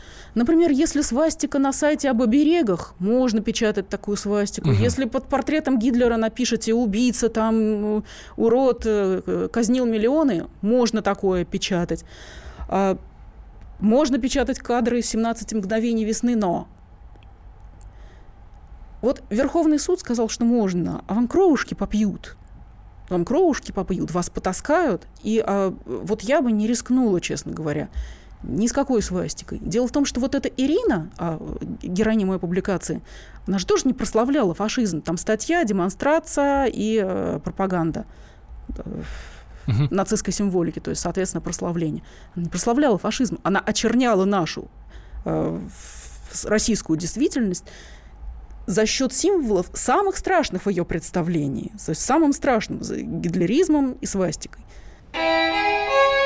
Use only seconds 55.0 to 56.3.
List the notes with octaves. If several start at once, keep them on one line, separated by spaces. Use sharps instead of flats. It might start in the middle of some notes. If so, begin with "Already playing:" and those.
E4 G5
G#4
C#5